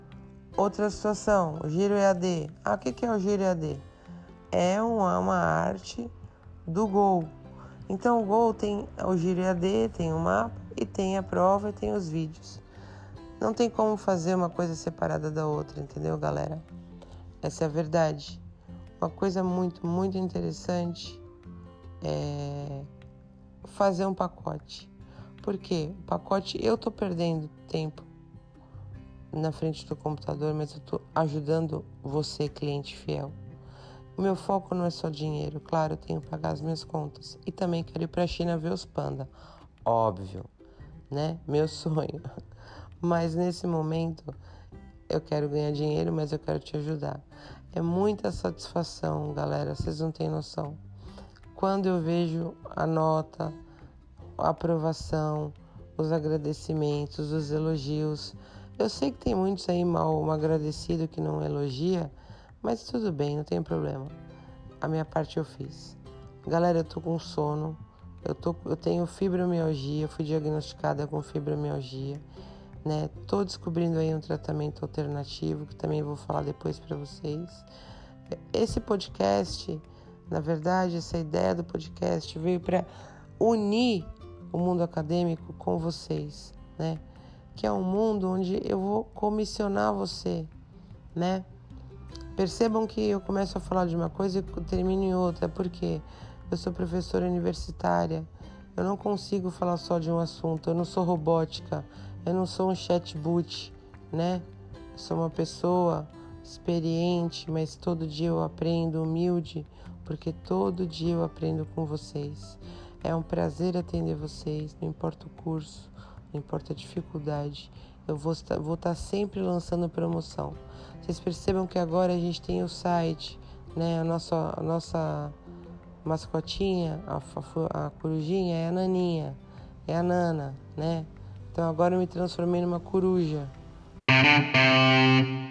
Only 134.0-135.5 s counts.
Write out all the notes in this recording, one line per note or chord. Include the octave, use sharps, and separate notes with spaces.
C3
D3
C3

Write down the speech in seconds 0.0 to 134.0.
Outra situação, o giro EAD. Ah, o que é o giro EAD? É uma, uma arte do Gol, então o Gol tem o giro EAD, tem o mapa e tem a prova e tem os vídeos. Não tem como fazer uma coisa separada da outra, entendeu, galera? Essa é a verdade. Uma coisa muito, muito interessante é fazer um pacote. Porque o pacote eu tô perdendo tempo na frente do computador, mas eu tô ajudando você, cliente fiel. O meu foco não é só dinheiro, claro, eu tenho que pagar as minhas contas. E também quero ir para a China ver os panda. Óbvio, né? Meu sonho. Mas nesse momento eu quero ganhar dinheiro, mas eu quero te ajudar. É muita satisfação, galera, vocês não têm noção. Quando eu vejo a nota, a aprovação, os agradecimentos, os elogios. Eu sei que tem muitos aí mal agradecido que não elogia, mas tudo bem, não tem problema. A minha parte eu fiz. Galera, eu tô com sono. Eu, tô, eu tenho fibromialgia, fui diagnosticada com fibromialgia, né? Tô descobrindo aí um tratamento alternativo que também vou falar depois para vocês. Esse podcast, na verdade, essa ideia do podcast veio para unir o mundo acadêmico com vocês, né? Que é um mundo onde eu vou comissionar você, né? Percebam que eu começo a falar de uma coisa e termino em outra, porque eu sou professora universitária, eu não consigo falar só de um assunto, eu não sou robótica, eu não sou um chatbot, né? Eu sou uma pessoa experiente, mas todo dia eu aprendo, humilde, porque todo dia eu aprendo com vocês. É um prazer atender vocês, não importa o curso, não importa a dificuldade eu vou estar, vou estar sempre lançando promoção. Vocês percebam que agora a gente tem o site, né? A nossa, a nossa mascotinha, a, a, a corujinha é a Naninha, é a Nana, né? Então agora eu me transformei numa coruja.